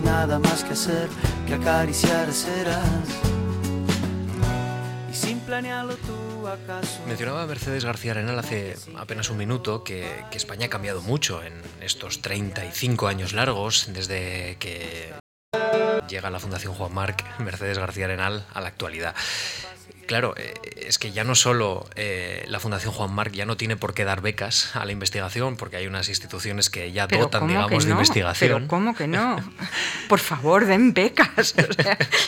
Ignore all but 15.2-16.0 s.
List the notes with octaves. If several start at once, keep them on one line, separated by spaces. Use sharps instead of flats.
G3 A3
G3 A3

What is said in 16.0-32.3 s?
llega la Fundación Juan Marc Mercedes García Arenal a la actualidad. Claro, eh, es que ya no solo eh, la Fundación Juan Marc ya no tiene por qué dar becas a la investigación, porque hay unas instituciones que ya dotan, digamos, de investigación. Pero ¿cómo que no? Por favor, den becas.